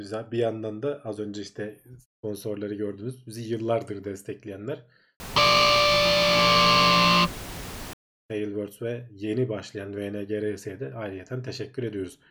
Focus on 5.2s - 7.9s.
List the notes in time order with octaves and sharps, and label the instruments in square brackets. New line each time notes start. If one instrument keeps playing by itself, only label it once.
[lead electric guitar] F3 D5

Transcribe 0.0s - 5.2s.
Biz bir yandan da az önce işte sponsorları gördünüz. Bizi yıllardır destekleyenler